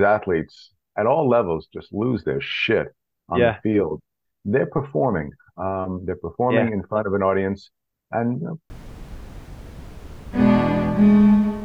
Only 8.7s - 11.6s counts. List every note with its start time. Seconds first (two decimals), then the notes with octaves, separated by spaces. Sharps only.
10.33 E2 B2 G#3 B3 D4
10.94 G#3 A3